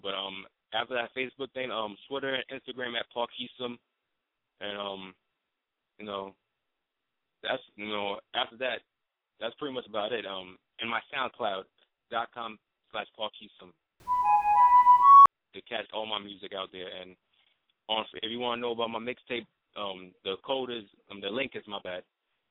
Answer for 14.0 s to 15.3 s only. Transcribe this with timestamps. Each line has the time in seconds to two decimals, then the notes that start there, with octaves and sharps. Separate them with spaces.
14.08 B5
14.24 G#5
14.39 G#5
14.55 B5
14.71 B5
14.86 B5
15.01 C#6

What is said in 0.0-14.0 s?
But um, after that Facebook thing, um, Twitter and Instagram at Parkisum, and um, you know, that's you know, after that, that's pretty much about it. Um, and my SoundCloud dot com slash Parkisum